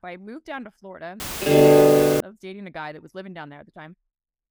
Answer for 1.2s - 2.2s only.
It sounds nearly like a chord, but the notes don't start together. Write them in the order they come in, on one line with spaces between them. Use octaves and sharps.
G3 D3 B2